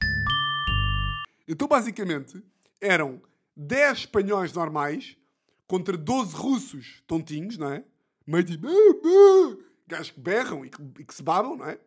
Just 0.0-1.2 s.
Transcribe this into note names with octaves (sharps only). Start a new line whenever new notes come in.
D2 G#2 A6
C#3 D6 G7
G1 D3 F7